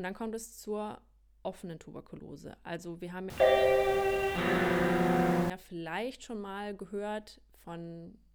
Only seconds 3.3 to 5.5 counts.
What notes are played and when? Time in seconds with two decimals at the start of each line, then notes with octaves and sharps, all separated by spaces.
3.40 G4 C5 D#5 A#6
4.35 F3 F#3 B3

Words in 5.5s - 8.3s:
ja vielleicht schon mal gehört von,